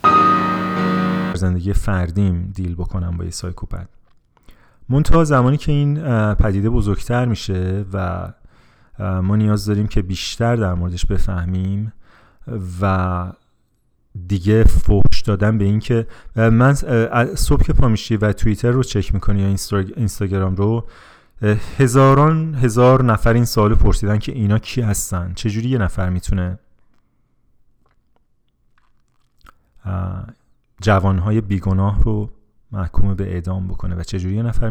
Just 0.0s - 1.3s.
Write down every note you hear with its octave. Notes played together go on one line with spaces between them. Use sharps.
G#1 F#2 D#3 F#3 A#3 D#6
G#1 F#2 D#3 F#3 A#3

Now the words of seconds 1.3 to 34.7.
زندگی فردیم دیل بکنم با یه سایکوپت. منتها زمانی که این پدیده بزرگتر میشه و ما نیاز داریم که بیشتر در موردش بفهمیم و دیگه فوش دادن به این که من صبح که پا و توییتر رو چک می‌کنی یا اینستاگرام رو هزاران هزار نفر این سوال پرسیدن که اینا کی هستن؟ چجوری یه نفر می‌تونه جوانهای بیگناه رو محکوم به اعدام بکنه و چجوری یه نفر